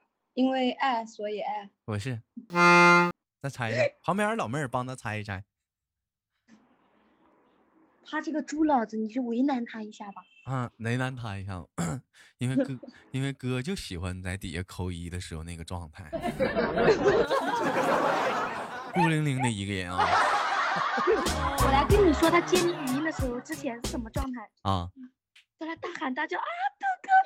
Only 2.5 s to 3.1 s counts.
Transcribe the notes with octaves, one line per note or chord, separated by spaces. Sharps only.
F3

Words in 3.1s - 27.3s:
再猜一下。旁边老妹儿帮他猜一猜。他这个猪脑子，你就为难他一下吧。啊，为难他一下，因为哥，因为哥就喜欢在底下扣一的时候那个状态，孤零零的一个人啊。我来跟你说，他接你语音的时候之前是什么状态啊？在那大喊大叫啊，豆哥，